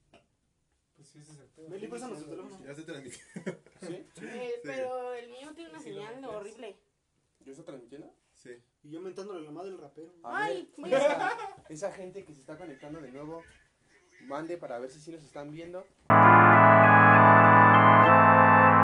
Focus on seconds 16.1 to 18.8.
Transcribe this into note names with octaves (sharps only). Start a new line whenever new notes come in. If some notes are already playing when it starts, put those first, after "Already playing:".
Already playing: A2 E3 G#3 B3 D4
F4
E5
G#5
A5
A5
C6
G#2 E3 A3 C4 A5